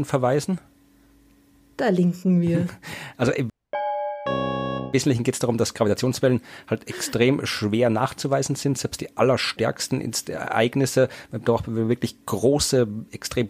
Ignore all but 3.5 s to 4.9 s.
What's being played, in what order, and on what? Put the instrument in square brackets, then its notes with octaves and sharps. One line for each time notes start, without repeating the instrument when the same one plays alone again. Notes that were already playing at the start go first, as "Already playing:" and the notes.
[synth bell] D5 G#5
[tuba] C2 [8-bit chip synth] C#5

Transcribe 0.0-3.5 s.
verweisen? Da linken wir. Also im